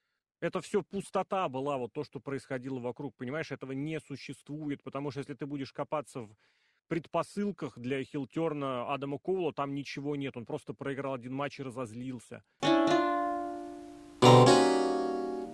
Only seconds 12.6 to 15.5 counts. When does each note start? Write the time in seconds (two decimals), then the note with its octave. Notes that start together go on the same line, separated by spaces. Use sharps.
12.63 C#4 D4 E4
12.87 D4 F4
14.22 B2 D3 G3 C4 A#5
14.46 A#3 C#4 D#4 F#4 B4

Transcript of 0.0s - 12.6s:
Это все пустота была, вот то, что происходило вокруг, понимаешь, этого не существует, потому что если ты будешь копаться в предпосылках для хилтерна Адама Коула, там ничего нет, он просто проиграл один матч и разозлился.